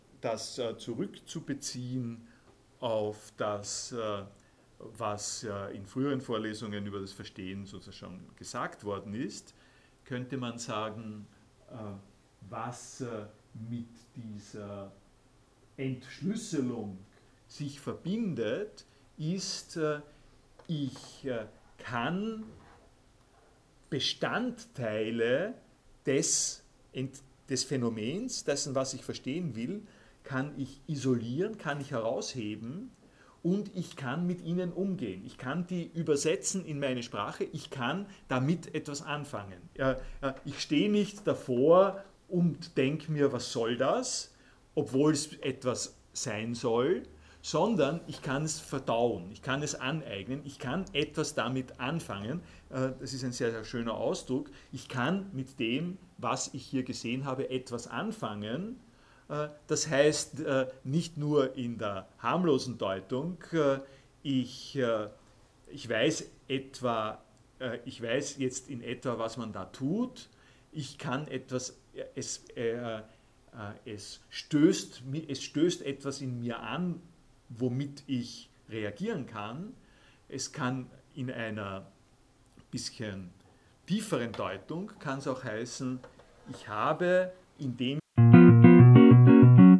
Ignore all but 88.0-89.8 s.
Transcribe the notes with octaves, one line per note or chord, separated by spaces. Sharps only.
A#2
F3 B3 F4
A#2
F3 B3 F4
B2
A#3 C#4 F#4
B2
A#3 C#4 F#4
B2
F#3 C#4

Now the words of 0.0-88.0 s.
das äh, zurückzubeziehen auf das äh, was ja in früheren Vorlesungen über das Verstehen sozusagen gesagt worden ist, könnte man sagen, äh, was äh, mit dieser Entschlüsselung sich verbindet, ist, äh, ich kann Bestandteile des, des Phänomens, dessen, was ich verstehen will, kann ich isolieren, kann ich herausheben und ich kann mit ihnen umgehen. Ich kann die übersetzen in meine Sprache, ich kann damit etwas anfangen. Ich stehe nicht davor und denke mir, was soll das, obwohl es etwas sein soll, sondern ich kann es verdauen, ich kann es aneignen, ich kann etwas damit anfangen. Äh, das ist ein sehr, sehr schöner Ausdruck. Ich kann mit dem, was ich hier gesehen habe, etwas anfangen das heißt äh, nicht nur in der harmlosen Deutung, äh, ich, ich weiß etwa, ich weiß jetzt in etwa, was man da tut, ich kann etwas, es, es, stößt, es stößt etwas in mir an, womit ich reagieren kann. Es kann in einer bisschen tieferen Deutung, kann es auch heißen, ich habe indem